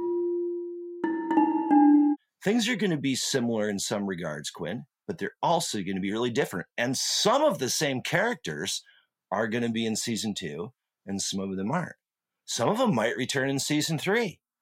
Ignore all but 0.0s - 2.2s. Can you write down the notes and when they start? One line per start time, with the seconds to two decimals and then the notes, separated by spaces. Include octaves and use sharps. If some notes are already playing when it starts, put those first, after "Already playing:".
Already playing: F4
1.04 E4
1.31 E4
1.37 D#4
1.71 D4